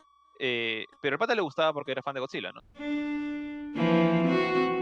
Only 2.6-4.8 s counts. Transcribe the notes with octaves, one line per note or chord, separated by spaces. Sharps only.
D4
E3 F3 A#3
C4 F#4